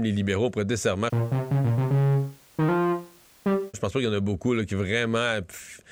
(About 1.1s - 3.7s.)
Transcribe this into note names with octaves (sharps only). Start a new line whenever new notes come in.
A#2
C3
C#3
A#2
C3
C#3
D#3
F3
G3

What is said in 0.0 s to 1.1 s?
les libéraux ont prêté serment.